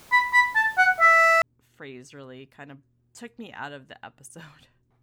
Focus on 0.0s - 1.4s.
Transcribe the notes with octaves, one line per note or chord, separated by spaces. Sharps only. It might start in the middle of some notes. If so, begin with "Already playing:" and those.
B5
B5
A5
F#5
E5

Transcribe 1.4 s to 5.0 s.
phrase really kind of took me out of the episode.